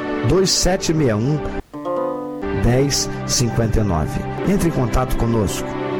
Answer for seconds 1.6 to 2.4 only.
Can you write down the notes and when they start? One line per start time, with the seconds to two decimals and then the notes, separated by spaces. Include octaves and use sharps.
1.74 D3
1.85 F3
1.96 B3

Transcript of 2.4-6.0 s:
1059. Entre em contato conosco.